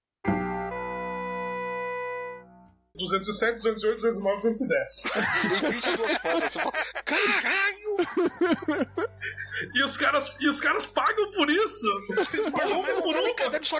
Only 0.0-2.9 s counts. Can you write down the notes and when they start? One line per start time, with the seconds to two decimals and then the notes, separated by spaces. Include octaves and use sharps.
0.25 B1 G4 C7
0.71 B4